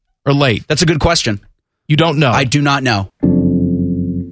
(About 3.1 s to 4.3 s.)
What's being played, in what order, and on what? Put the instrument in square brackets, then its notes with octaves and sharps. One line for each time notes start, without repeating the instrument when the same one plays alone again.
[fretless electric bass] F#1 F2 D4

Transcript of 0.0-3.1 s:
or late? That's a good question. You don't know. I do not know.